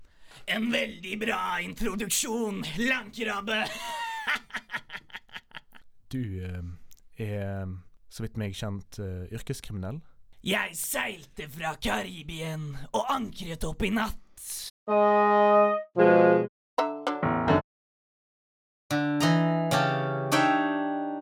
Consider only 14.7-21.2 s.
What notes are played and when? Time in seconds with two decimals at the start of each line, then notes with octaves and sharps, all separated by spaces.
14.89 G#3 D#5
15.97 B2 F3 G#3
16.78 D3 E5 A#5
17.07 D3 F#3 D4
17.23 A1 E2
17.46 G#1 F#2 D3
18.91 D3
19.20 E3 D#5 A#5
19.71 C#3 C#4 G4 A5
20.32 D4 D#4 C#5 E5 G5